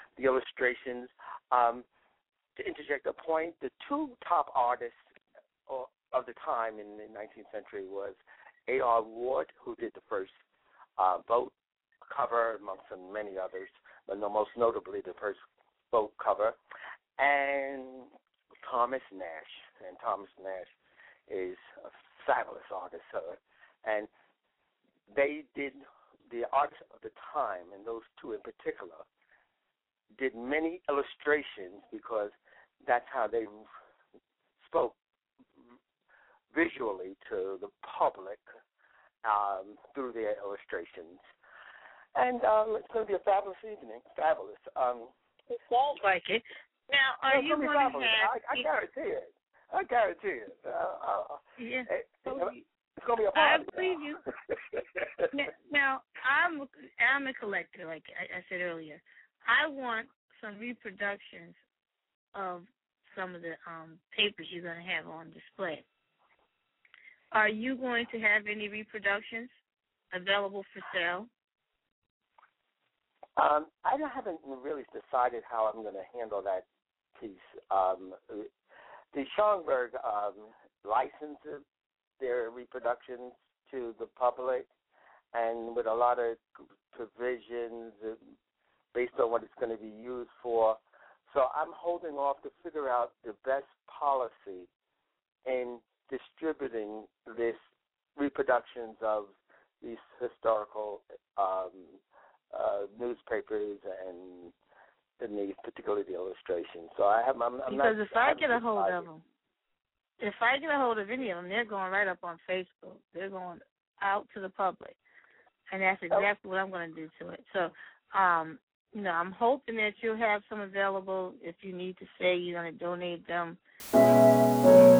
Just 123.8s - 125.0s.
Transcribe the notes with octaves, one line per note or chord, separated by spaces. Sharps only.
B2 G#3 C#4 E5
B2 F#3 A3 C#5